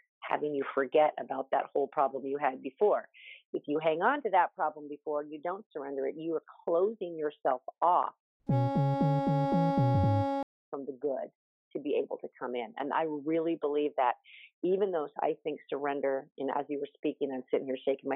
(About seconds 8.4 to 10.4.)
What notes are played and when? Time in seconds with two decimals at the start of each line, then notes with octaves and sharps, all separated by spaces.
8.49 B2 C#4
8.76 C#3
9.01 D3
9.27 D3
9.52 E3
9.77 B2
9.95 F#2
10.04 G#2